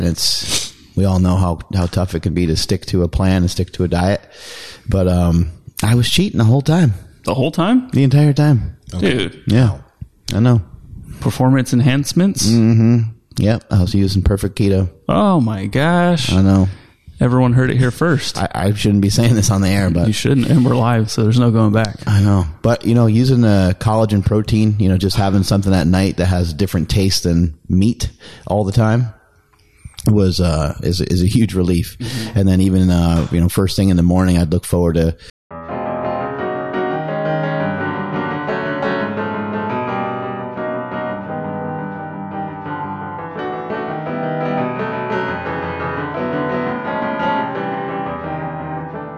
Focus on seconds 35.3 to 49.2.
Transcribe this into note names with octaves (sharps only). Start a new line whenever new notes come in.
E2
B2 G#3 C4 F4
E2
B2 G#3 C4 F4
C#3
F#3 A#3 D#4 F#4
C#3
F#3 A#3 D#4 F#4
D#3
G#3 C#4
D#3
G#3 C#4
G2
D3 F#3 A#3
G2
D3 F#3 A#3
D3
F#3 A3 C#4
D3
F#3 A3 C#4
G#2
F3 A3
G#2
F3 A3
B2
G3 A#3
B2
G3 A#3
B2
F#3 A#3 D#4 F#4
B2
F#3 A#3 D#4 F#4
G2
D#3 G#3 B3
G2
D#3 G#3 B3
G2
D#3 G3
G2
D#3 G3
G2
D3 F3
G2
D3 F3
E3
A3 D4 F#4
E3
A3 D4 F#4
D#3
G3 B3 E4
D#3
G3 B3 E4
B2
F#3 A3
B2
F#3 A3
F2
C#3 E3
F2
C#3 E3
D3
F#3 B3 E4
D3
F#3 B3 E4
A2
F3 G#3 C#4
A2
F3 G#3 C#4
C3
E3 G3
C3
E3 G3
E2
C3 D#3
E2
C3 D#3
E3
A3 D4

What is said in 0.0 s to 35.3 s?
And it's we all know how how tough it can be to stick to a plan and stick to a diet. But um, I was cheating the whole time, the whole time, the entire time. dude. Yeah, I know. Performance enhancements. Mm-hmm. Yep, I was using perfect keto. Oh my gosh! I know. Everyone heard it here first. I, I shouldn't be saying this on the air, but you shouldn't, and we're live, so there's no going back. I know. But, you know, using the collagen protein, you know, just having something at night that has different taste than meat all the time was, uh, is, is a huge relief. And then even, uh, you know, first thing in the morning, I'd look forward to